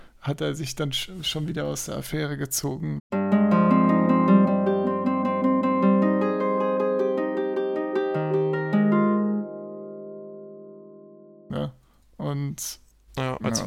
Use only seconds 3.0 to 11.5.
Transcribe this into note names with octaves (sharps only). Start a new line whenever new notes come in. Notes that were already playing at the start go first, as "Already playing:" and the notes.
G2
G#3
F3
C4
D#4
C4
G3
G3
G4
C4
C4
C4
C4
C4
G3
D#4
G#4
C5
G#4
G#4
G4
D#4
G4
G4
D#4
G4
D#3
G4
A#4
G#3
F4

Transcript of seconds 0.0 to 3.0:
hat er sich dann sch schon wieder aus der Affäre gezogen.